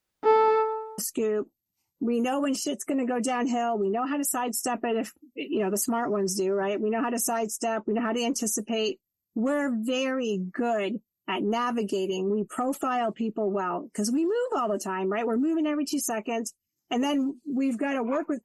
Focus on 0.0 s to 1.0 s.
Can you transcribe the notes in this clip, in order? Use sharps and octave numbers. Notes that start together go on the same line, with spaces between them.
A4